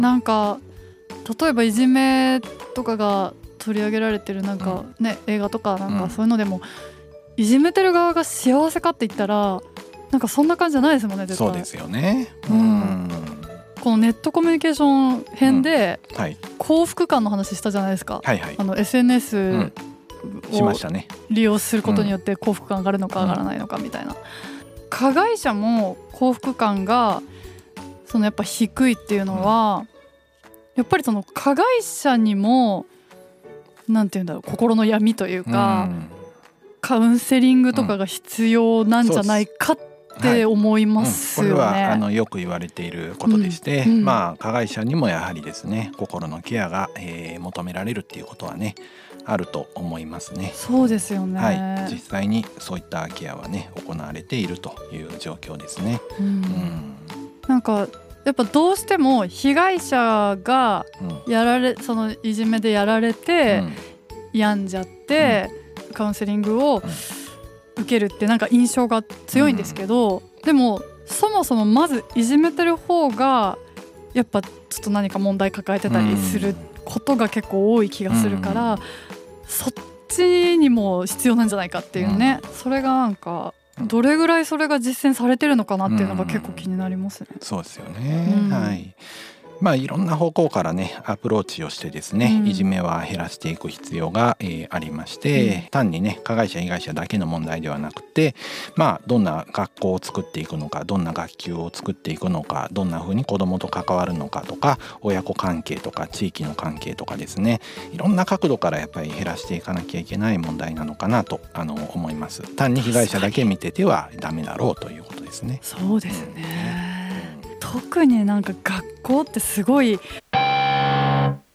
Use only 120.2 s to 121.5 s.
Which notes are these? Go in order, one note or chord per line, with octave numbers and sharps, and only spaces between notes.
C#2 G5